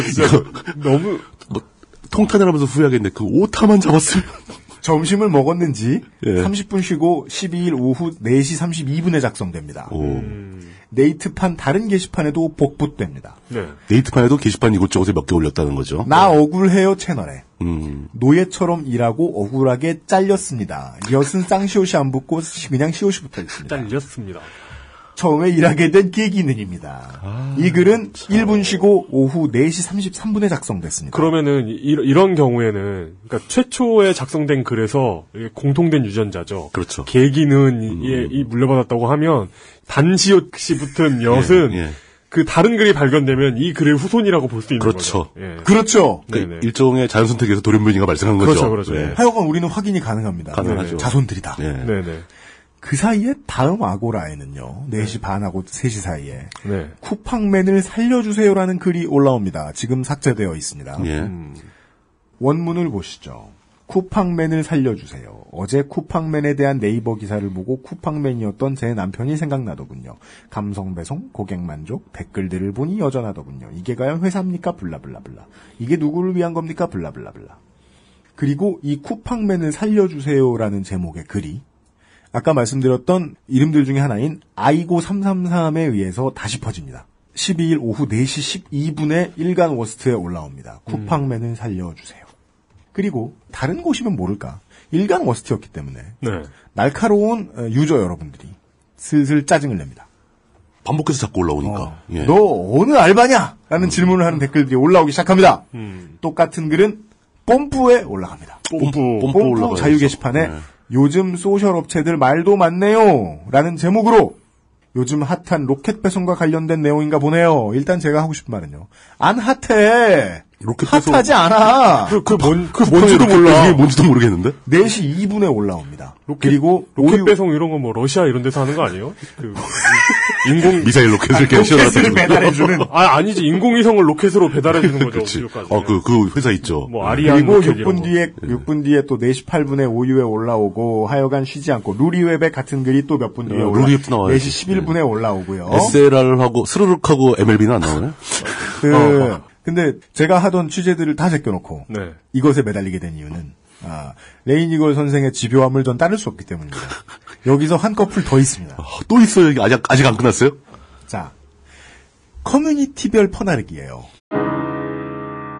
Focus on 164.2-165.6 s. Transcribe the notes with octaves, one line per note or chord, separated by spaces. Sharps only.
E2 C#3 G#3 D#4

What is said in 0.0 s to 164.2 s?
진짜. 너무. 뭐, 통탄을 하면서 후회하겠네. 그 오타만 잡았으면. 점심을 먹었는지 예. 30분 쉬고 12일 오후 4시 32분에 작성됩니다. 오. 네이트판 다른 게시판에도 복붙됩니다. 네. 네이트판에도 게시판 이곳저곳에 몇개 올렸다는 거죠. 나 억울해요 채널에 음. 노예처럼 일하고 억울하게 잘렸습니다. 엿은 쌍시옷이 안 붙고 그냥 시옷이 붙어 있습니다. 잘렸습니다. 처음에 일하게 된 계기는입니다. 이 글은 1분 쉬고 오후 4시 33분에 작성됐습니다. 그러면은, 이, 이런 경우에는, 그러니까 최초에 작성된 글에서 공통된 유전자죠. 그렇죠. 계기는 이, 이 물려받았다고 하면, 단시옷이 붙은 엿은, 예, 예. 그 다른 글이 발견되면 이 글의 후손이라고 볼수 있는 그렇죠. 거죠. 예. 그렇죠. 그 네네. 일종의 자연 선택에서 돌연변이가 발생한 거죠. 그렇죠, 그렇죠. 네. 하여간 우리는 확인이 가능합니다. 가능하죠. 자손들이다. 네. 네네. 그 사이에 다음 아고라에는요. 4시 반하고 3시 사이에 네. 쿠팡맨을 살려주세요라는 글이 올라옵니다. 지금 삭제되어 있습니다. 예. 음. 원문을 보시죠. 쿠팡맨을 살려주세요. 어제 쿠팡맨에 대한 네이버 기사를 보고 쿠팡맨이었던 제 남편이 생각나더군요. 감성 배송, 고객 만족, 댓글들을 보니 여전하더군요. 이게 과연 회사입니까? 블라블라블라. 이게 누구를 위한 겁니까? 블라블라블라. 그리고 이 쿠팡맨을 살려주세요라는 제목의 글이 아까 말씀드렸던 이름들 중에 하나인 아이고 333에 의해서 다시 퍼집니다. 12일 오후 4시 12분에 일간 워스트에 올라옵니다. 쿠팡맨을 살려주세요. 그리고 다른 곳이면 모를까. 일간 워스트였기 때문에 네. 날카로운 어, user 여러분들이 슬슬 짜증을 냅니다. 반복해서 자꾸 올라오니까. 예. 너 어느 알바냐? 라는 질문을 하는 댓글들이 올라오기 시작합니다. 음. 똑같은 글은 뽐뿌에 올라갑니다. 뽐뿌. 뽐뿌 뽐뿌 올라가야죠. 자유 게시판에 네. 요즘 social 업체들 말도 많네요. 라는 제목으로 요즘 핫한 로켓 배송과 관련된 내용인가 보네요. 일단 제가 하고 싶은 말은요. 안 핫해. 로켓 배송- 핫하지 않아. 그, 그, 뭔, 그 뭔지도 몰라. 배송이 뭔지도 모르겠는데? 4시 2분에 올라옵니다. 로켓- 그리고 로켓 오유- 배송 이런 거뭐 러시아 이런 데서 하는 거 아니에요? 그 인공 미사일 로켓을 이렇게 로켓을 씌워놔가지고. 배달해 주는 아 아니지 인공위성을 로켓으로 배달해 주는 거죠. 그렇지. 지금까지. 어, 그, 그 회사 있죠. 뭐 아리안 그리고 로켓 이런 6분 거. 뒤에 6분 뒤에 또 4시 8분에 오유에 올라오고 하여간 쉬지 않고 루리웹의 같은 글이 또몇분 뒤에 어, 올라 루리웹도 나와요. 4시 11분에 올라오고요. SLR하고 스르륵하고 MLB는 안 나오네? 그 근데 제가 하던 취재들을 다 제껴놓고 네. 이것에 매달리게 된 이유는 아, 레이니걸 선생의 집요함을 전 따를 수 없기 때문입니다. 여기서 한 커플 더 있습니다. 어, 또 있어요. 아직, 아직 안 끝났어요? 자, 커뮤니티별 퍼나르기예요.